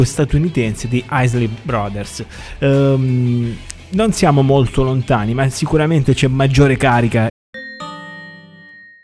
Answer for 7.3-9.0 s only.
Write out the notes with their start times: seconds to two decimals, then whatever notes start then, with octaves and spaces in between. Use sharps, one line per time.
7.54 A3 C4 C5 A#6
7.80 G2 E3 F#3 D4 D#6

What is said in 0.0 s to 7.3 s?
statunitense di Isley Brothers. Ehm, non siamo molto lontani, ma sicuramente c'è maggiore carica